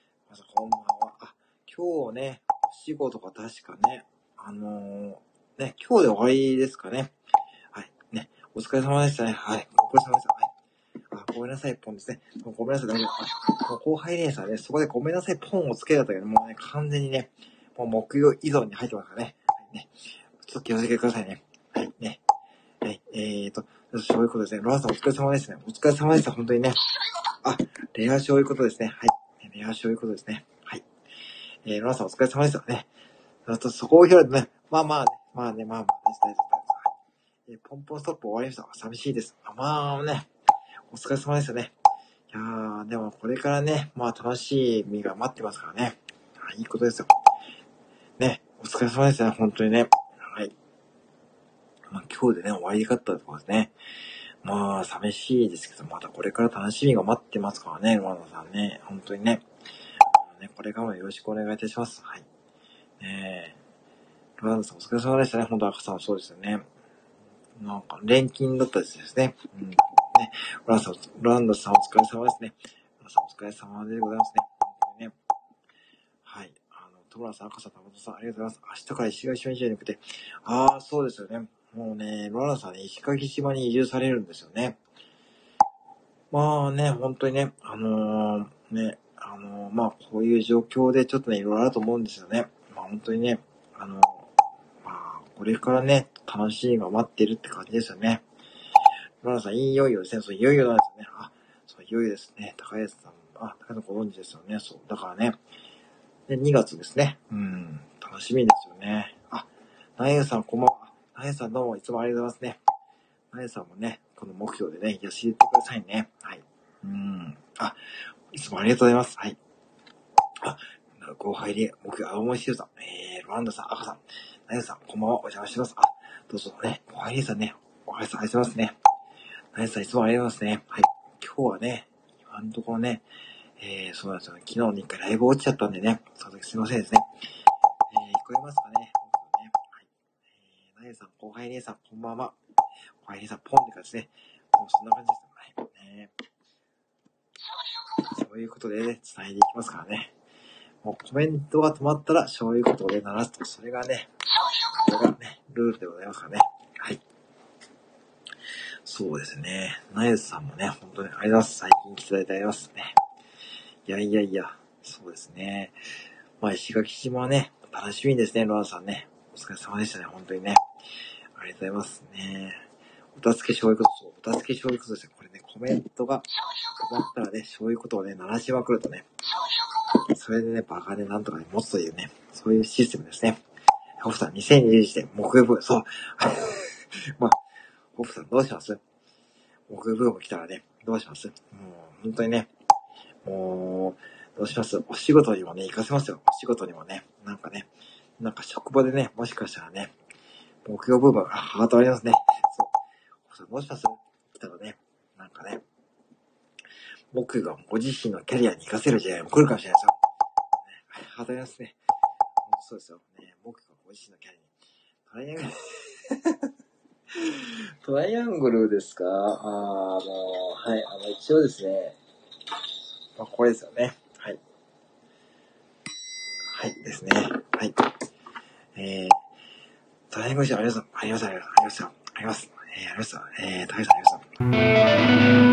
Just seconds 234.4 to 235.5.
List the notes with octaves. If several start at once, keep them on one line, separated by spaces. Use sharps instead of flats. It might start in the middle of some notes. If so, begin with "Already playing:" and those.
Already playing: B2
A3
A2 E5
D5
B3 E4
B3
A2 B3